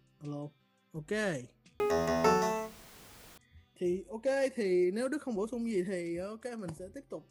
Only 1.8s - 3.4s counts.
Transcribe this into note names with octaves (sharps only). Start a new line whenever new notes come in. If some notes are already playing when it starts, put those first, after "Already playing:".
Already playing: G#4
E2
E2
F#3 A4
A3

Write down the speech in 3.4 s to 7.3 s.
Thì ok thì nếu đức không bổ sung gì thì ok mình sẽ tiếp tục